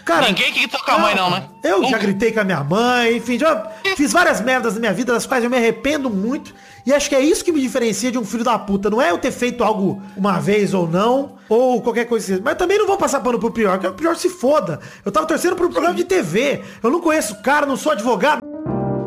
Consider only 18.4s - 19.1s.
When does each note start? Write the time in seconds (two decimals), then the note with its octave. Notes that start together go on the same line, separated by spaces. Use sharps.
18.42 D4
18.53 D#4
18.66 C2 A#2 G3 A#3 F4
18.86 D4